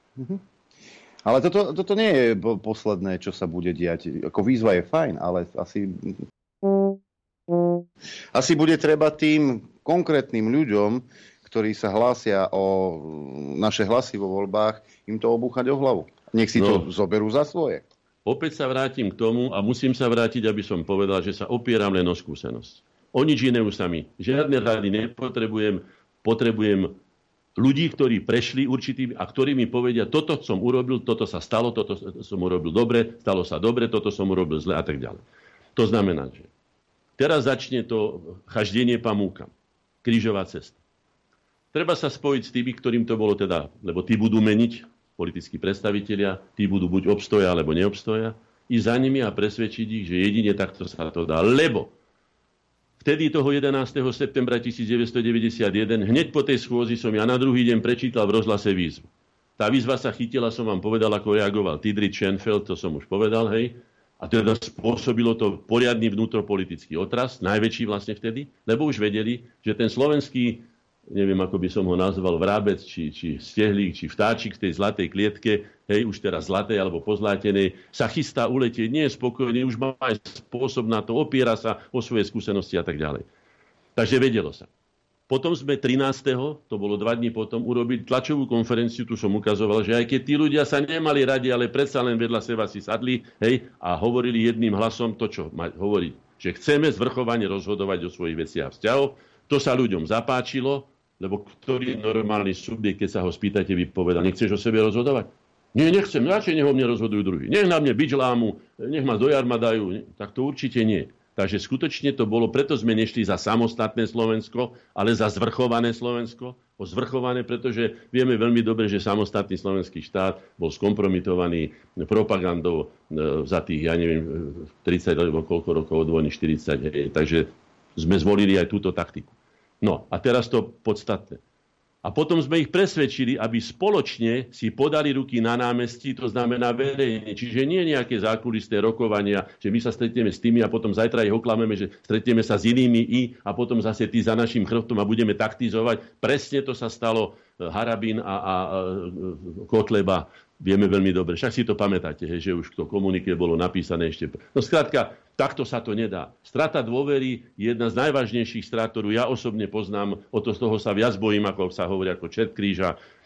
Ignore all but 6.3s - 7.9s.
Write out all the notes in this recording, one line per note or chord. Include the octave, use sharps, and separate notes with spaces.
G3
F3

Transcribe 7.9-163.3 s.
asi bude treba tým konkrétnym ľuďom, ktorí sa hlásia o naše hlasy vo voľbách, im to obúchať o hlavu. Nech si no. to zoberú za svoje. Opäť sa vrátim k tomu a musím sa vrátiť, aby som povedal, že sa opieram len o skúsenosť. O nič iné už sami. Žiadne rady nepotrebujem. Potrebujem ľudí, ktorí prešli určitým a ktorí mi povedia, toto som urobil, toto sa stalo, toto som urobil dobre, stalo sa dobre, toto som urobil zle a tak ďalej. To znamená, že teraz začne to chaždenie pamúkam. Krížová cesta. Treba sa spojiť s tými, ktorým to bolo teda, lebo tí budú meniť, politickí predstavitelia, tí budú buď obstoja, alebo neobstoja, i za nimi a presvedčiť ich, že jedine takto sa to dá. Lebo Vtedy toho 11. septembra 1991, hneď po tej schôzi som ja na druhý deň prečítal v rozhlase výzvu. Tá výzva sa chytila, som vám povedal, ako reagoval Tidri Schenfeld, to som už povedal, hej. A teda spôsobilo to poriadny vnútropolitický otras, najväčší vlastne vtedy, lebo už vedeli, že ten slovenský neviem ako by som ho nazval, vrábec, či, či stehlík, či vtáčik v tej zlatej klietke, hej, už teraz zlatej alebo pozlátenej, sa chystá uletieť, nie je spokojný, už má aj spôsob na to, opiera sa o svoje skúsenosti a tak ďalej. Takže vedelo sa. Potom sme 13. to bolo dva dní potom, urobili tlačovú konferenciu, tu som ukazoval, že aj keď tí ľudia sa nemali radi, ale predsa len vedľa seba si sadli hej, a hovorili jedným hlasom to, čo hovorí, že chceme zvrchovane rozhodovať o svojich veciach a vzťahoch, to sa ľuďom zapáčilo, lebo ktorý normálny subjekt, keď sa ho spýtate, vy povedal, nechceš o sebe rozhodovať? Nie, nechcem, radšej nech o mne rozhodujú druhý. Nech na mne byč lámu, nech ma do jarma dajú. Tak to určite nie. Takže skutočne to bolo, preto sme nešli za samostatné Slovensko, ale za zvrchované Slovensko. O zvrchované, pretože vieme veľmi dobre, že samostatný slovenský štát bol skompromitovaný propagandou e, za tých, ja neviem, 30 alebo koľko rokov od vojny, 40. Hej. Takže sme zvolili aj túto taktiku. No a teraz to podstatné. A potom sme ich presvedčili, aby spoločne si podali ruky na námestí, to znamená verejne. Čiže nie nejaké zákulisté rokovania, že my sa stretneme s tými a potom zajtra ich oklameme, že stretneme sa s inými i a potom zase tí za našim chrbtom a budeme taktizovať. Presne to sa stalo e, Harabín a, a, a e, Kotleba vieme veľmi dobre. Však si to pamätáte, hej, že už to komunike bolo napísané ešte. No skrátka, takto sa to nedá. Strata dôvery je jedna z najvážnejších strát, ktorú ja osobne poznám. O to z toho sa viac bojím, ako sa hovorí ako čert kríža,